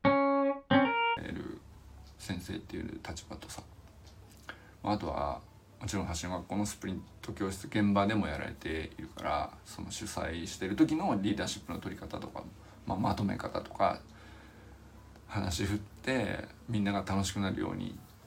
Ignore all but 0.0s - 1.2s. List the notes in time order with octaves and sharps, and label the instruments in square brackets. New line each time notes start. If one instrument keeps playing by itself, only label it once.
[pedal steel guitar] C#4
C4 C#4
A#4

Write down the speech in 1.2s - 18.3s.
る先生っていう立場とさまああとはもちろん橋の学校のスプリント教室現場でもやられているからその主催してる時のリーダーシップの取り方とか、まあ、まとめ方とか話振ってみんなが楽しくなるようにっ